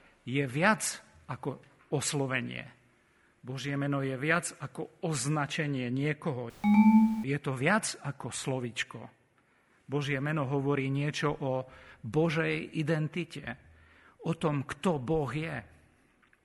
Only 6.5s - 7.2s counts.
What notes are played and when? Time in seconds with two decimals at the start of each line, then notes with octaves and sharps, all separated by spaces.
6.64 G#3
6.74 A3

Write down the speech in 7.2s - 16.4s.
Je to viac ako slovičko. Božie meno hovorí niečo o Božej identite, o tom, kto Boh je.